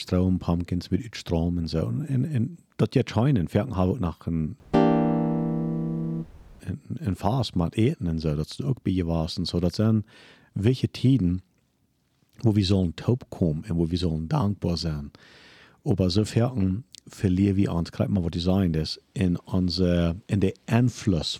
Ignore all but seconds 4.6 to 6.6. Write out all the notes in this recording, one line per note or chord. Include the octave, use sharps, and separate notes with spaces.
E3 A#3 D4 G4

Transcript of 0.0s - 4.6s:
Strom, Pumpkins, mit Strom und so. Und, und, und das jetzt scheinen, fährten haben auch nach ein,